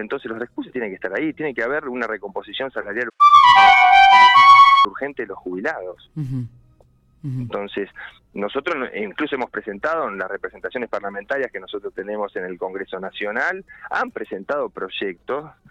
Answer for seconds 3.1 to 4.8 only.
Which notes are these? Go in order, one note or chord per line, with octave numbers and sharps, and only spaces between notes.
D6
C#6
B5
G5
F#5
G5
B5
C#6
C#6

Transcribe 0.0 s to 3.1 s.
entonces los recursos tienen que estar ahí, tiene que haber una recomposición salarial